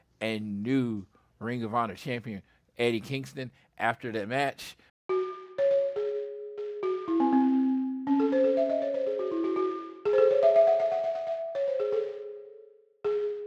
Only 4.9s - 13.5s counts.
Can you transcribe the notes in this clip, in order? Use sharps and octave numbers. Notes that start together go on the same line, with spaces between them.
F#4
C#5
C#5
G#4
G#4
F#4
E4
C4
C4
C#4
A4
C5
A4
E5
D#5
C#5
C5
G#4
F#4
E4
F#4
F#4
G#4
C5
A4
C#5
E5
E5
F#5
E5
F#5
E5
F#5
E5
C#5
C5
G#4
A4
G#4